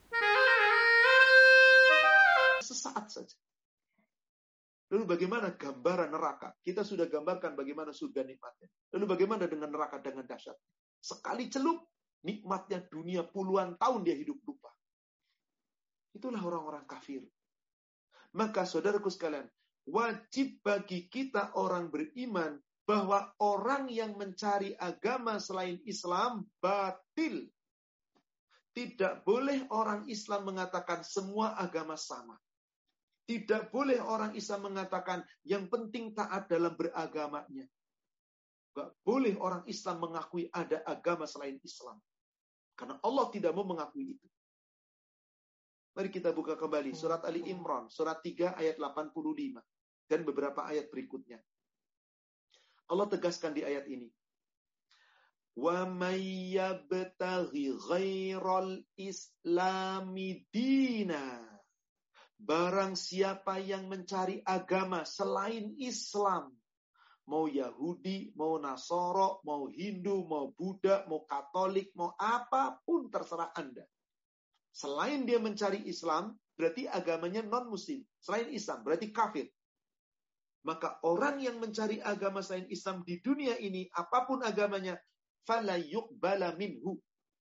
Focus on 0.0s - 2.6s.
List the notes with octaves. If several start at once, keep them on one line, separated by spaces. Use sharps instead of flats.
A#4
G#4
C5
A#4
G#4
A#4
C5
C5
D#5
G5
G5
F5
C5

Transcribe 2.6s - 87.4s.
sesaat saja. Lalu bagaimana gambaran neraka? Kita sudah gambarkan bagaimana surga nikmatnya. Lalu bagaimana dengan neraka dengan dahsyat? Sekali celup, Nikmatnya dunia puluhan tahun dia hidup lupa. Itulah orang-orang kafir. Maka saudaraku sekalian, wajib bagi kita orang beriman bahwa orang yang mencari agama selain Islam batil. Tidak boleh orang Islam mengatakan semua agama sama. Tidak boleh orang Islam mengatakan yang penting taat dalam beragamanya. Gak boleh orang Islam mengakui ada agama selain Islam. Karena Allah tidak mau mengakui itu. Mari kita buka kembali surat Ali Imran, surat 3 ayat 85 dan beberapa ayat berikutnya. Allah tegaskan di ayat ini. Wa may ghairal islami dina. Barang siapa yang mencari agama selain Islam, mau Yahudi, mau Nasoro, mau Hindu, mau Buddha, mau Katolik, mau apa pun terserah Anda. Selain dia mencari Islam, berarti agamanya non-muslim. Selain Islam, berarti kafir. Maka orang yang mencari agama selain Islam di dunia ini, apa pun agamanya, fala yuqbala minhu.